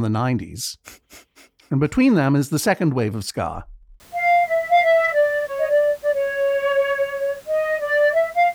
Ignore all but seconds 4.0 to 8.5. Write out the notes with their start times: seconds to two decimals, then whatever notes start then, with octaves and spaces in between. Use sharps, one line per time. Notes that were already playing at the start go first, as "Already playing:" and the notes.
4.13 F5
4.46 E5
4.70 F5
4.79 E5
5.13 D5
5.47 C#5
5.59 D#5
5.68 D5
6.02 D5
6.13 C#5
7.46 D#5
7.80 D5
8.13 E5
8.35 F5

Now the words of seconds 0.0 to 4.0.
the 90s. And between them is the second wave of ska,